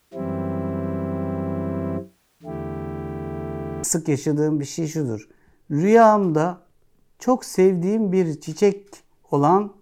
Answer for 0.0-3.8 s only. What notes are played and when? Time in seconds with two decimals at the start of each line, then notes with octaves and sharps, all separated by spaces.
0.14 F#2 E3 G3 C4 E4
2.42 E2 D3 A3 E4 G4